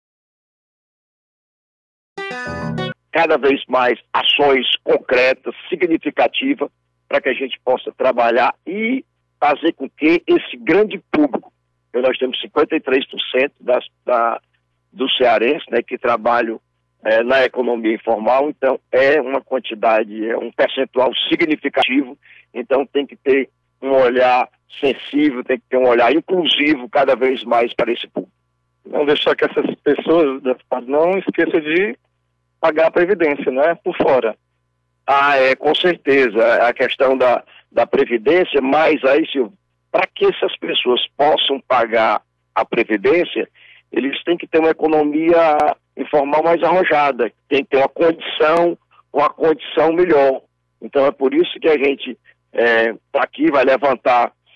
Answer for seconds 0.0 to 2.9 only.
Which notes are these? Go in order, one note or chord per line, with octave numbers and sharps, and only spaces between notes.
G4
B3
F1 E2 D5
C3 E3 A#3
F#4 C5 D5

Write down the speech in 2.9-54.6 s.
cada vez mais ações concretas, significativas, para que a gente possa trabalhar e fazer com que esse grande público, nós temos 53% das, da, do cearense né, que trabalham é, na economia informal, então é uma quantidade, é um percentual significativo, então tem que ter um olhar sensível, tem que ter um olhar inclusivo cada vez mais para esse público. Não deixar que essas pessoas não esqueçam de pagar a previdência, não é? Por fora. Ah, é, com certeza. A questão da, da previdência, mas aí, Silvio, para que essas pessoas possam pagar a previdência, eles têm que ter uma economia informal mais arrojada, tem que ter uma condição, uma condição melhor. Então é por isso que a gente é, tá aqui vai levantar